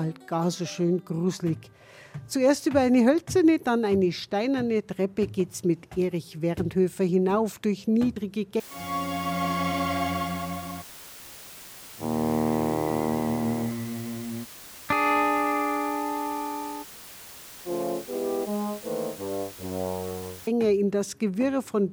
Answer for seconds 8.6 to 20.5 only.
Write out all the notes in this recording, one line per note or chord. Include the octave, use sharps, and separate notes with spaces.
F2 F3 C#4 F5 C#6
D#2 A#2
D4 G#4
C#3 F3 A3 C#4 F4
G#3 B3 E4 G4
G#3
D#3 E3 A3 A#3 B4 C5
G2
F#2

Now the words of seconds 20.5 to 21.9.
in das Gewirr von